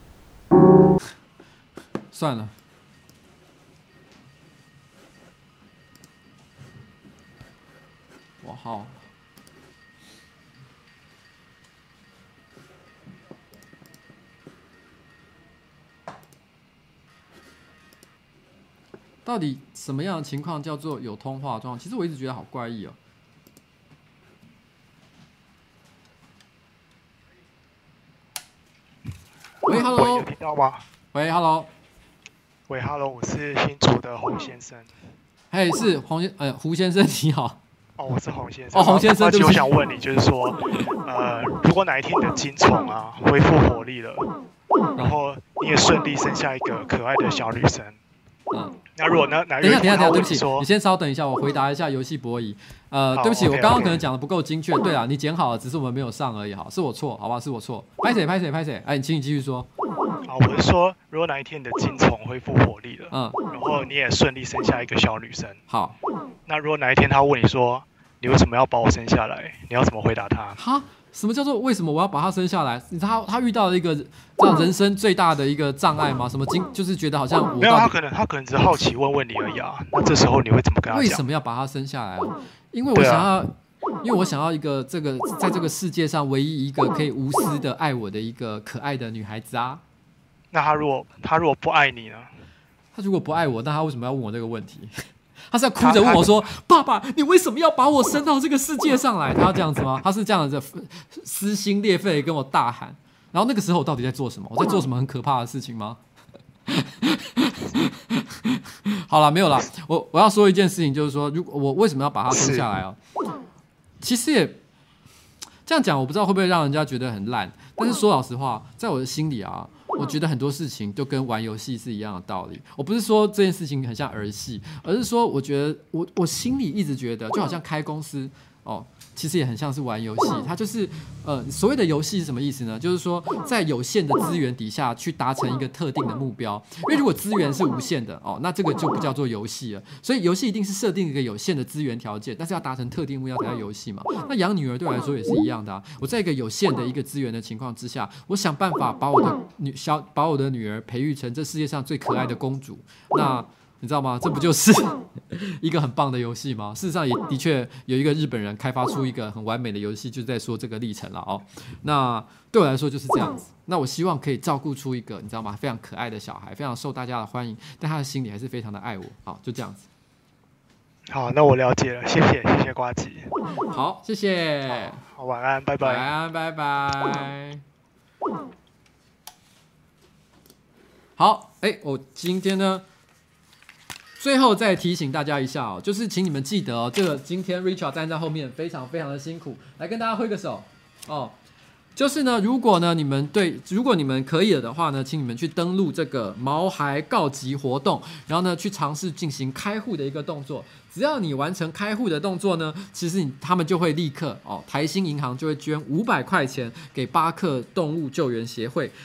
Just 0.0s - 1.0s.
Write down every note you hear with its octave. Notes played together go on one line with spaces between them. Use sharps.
D#2 D#3 F#3